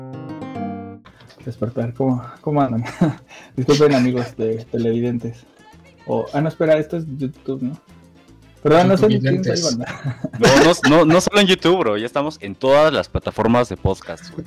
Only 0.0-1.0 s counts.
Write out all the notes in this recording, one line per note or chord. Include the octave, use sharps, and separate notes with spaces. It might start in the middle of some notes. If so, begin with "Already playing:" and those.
Already playing: C3 C4
D#3
D#4
C4
G2 A#3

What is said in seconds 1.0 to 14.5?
Despertar, ¿cómo, cómo andan? Disculpen amigos de televidentes. O, ah, no, espera, esto es YouTube, ¿no? Perdón, no sé ni quién soy, no, no, no, no solo en YouTube, bro. Ya estamos en todas las plataformas de podcast,